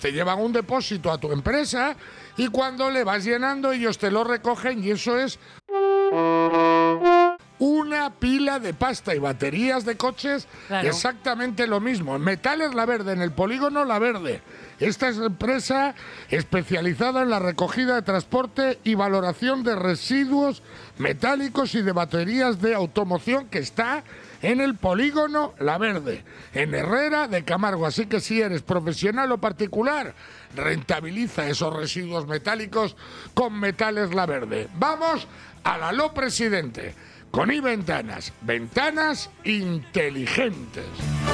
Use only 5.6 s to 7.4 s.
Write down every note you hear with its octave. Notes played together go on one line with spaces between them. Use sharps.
G4
E3
E3
F4